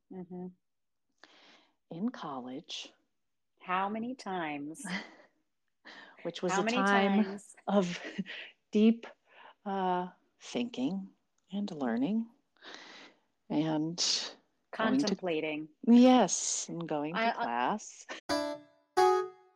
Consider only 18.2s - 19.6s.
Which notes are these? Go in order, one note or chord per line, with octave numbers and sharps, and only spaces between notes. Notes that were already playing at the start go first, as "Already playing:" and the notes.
D4 E4
F#4 G#4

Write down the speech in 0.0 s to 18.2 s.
Mm-hmm. In college, how many times? Which was How a time times? of deep uh, thinking and learning and contemplating. To, yes, and going to I, class.